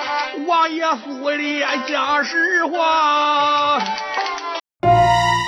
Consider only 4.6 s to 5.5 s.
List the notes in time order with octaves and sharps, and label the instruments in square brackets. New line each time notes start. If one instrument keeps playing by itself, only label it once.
[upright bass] A#1 [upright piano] F4 [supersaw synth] A#5 B5 A#6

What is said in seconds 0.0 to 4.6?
王爷府里讲实话。